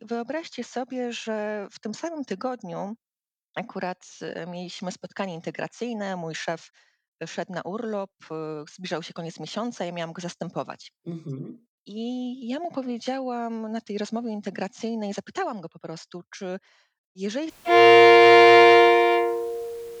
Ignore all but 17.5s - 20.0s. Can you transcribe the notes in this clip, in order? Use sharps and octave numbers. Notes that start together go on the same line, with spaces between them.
F4 A#4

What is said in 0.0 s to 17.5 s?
wyobraźcie sobie, że w tym samym tygodniu akurat e, mieliśmy spotkanie integracyjne. Mój szef szedł na urlop, e, zbliżał się koniec miesiąca, ja miałam go zastępować. Mhm. I ja mu powiedziałam na tej rozmowie integracyjnej, zapytałam go po prostu, czy jeżeli